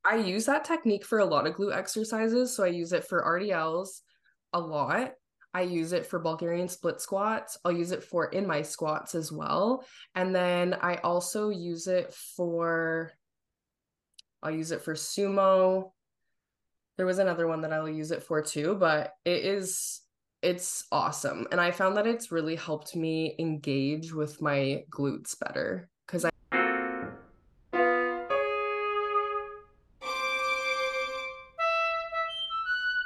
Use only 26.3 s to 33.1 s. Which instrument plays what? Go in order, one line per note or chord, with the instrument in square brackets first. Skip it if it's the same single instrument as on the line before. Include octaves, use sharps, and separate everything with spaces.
[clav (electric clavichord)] A#3 C4 F4 F#4 A4
[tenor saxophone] B3 [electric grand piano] F4 F5
[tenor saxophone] G#4 [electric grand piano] C#5
[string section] C5 D6
[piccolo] E5
E5
G7
E6
F#6